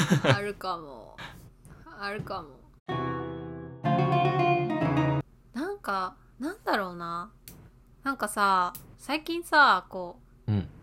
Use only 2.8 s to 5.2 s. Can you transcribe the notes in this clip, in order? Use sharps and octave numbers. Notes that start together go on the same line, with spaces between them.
E2 C3 E3 F#4
D2 C#3 F3 F4
F#4
F4
F#4
F4
D#4
E2 C#3 E3 E4
D#4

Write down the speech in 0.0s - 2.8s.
あ あるかも。あるかも。